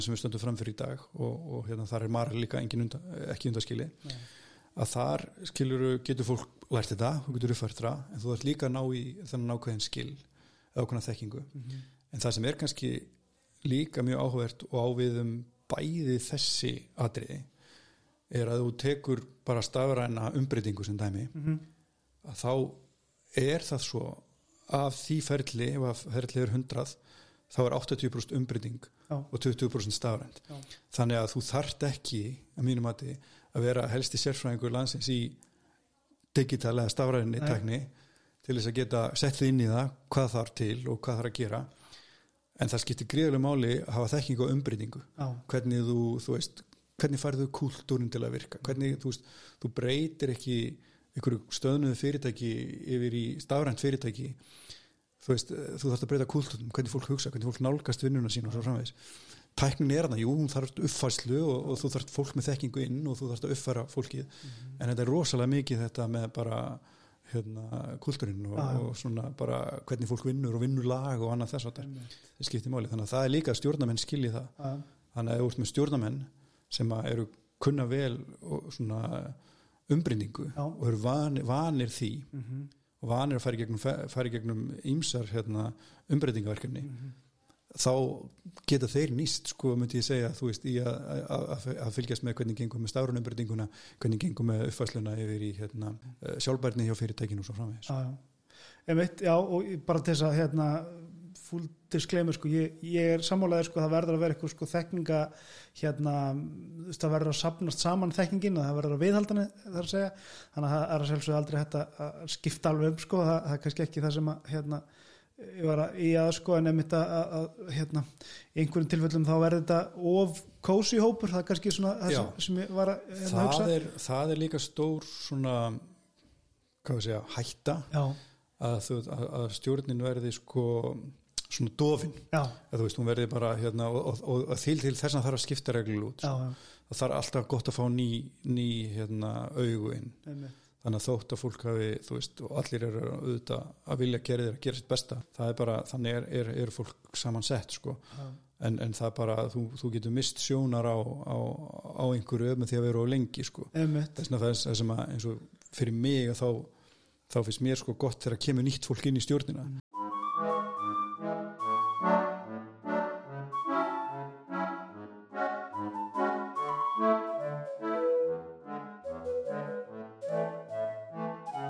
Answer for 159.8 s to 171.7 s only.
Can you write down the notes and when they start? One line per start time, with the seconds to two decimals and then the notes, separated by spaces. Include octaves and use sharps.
159.94 G#2 B5
160.11 C#6
160.23 D6
160.36 E3 G#3
160.50 C#6
160.77 G#2 D6
161.19 E3 G#3
161.60 A2 C#6
162.01 F#3 A3 D4
162.43 A2
162.84 F#3 A3 D4
163.25 C#3
163.53 C#6
163.67 F#3 C#4 E4
163.80 A5
164.07 C#3
164.49 F#3 C#4 E4
164.90 G#2
165.32 G#3 C#4 F#4
165.73 G#2 B5
165.94 A5
166.14 G#3 C#4 F#4 B5
166.56 D3 C#6
166.69 B5
166.81 C#6
166.97 A3 E4
167.28 E5
167.39 D3 D5
167.66 C#5
167.80 A3 E4
167.94 B4
168.22 E2
168.63 D3 G#3
169.04 E2 C#5
169.25 B4
169.45 D3 G#3 C#5
169.67 B4
169.87 A2
170.22 C#5
170.28 E3 A3 D5
170.69 A2 E5
171.11 E3
171.16 A3
171.46 G#5
171.53 C#3 F#5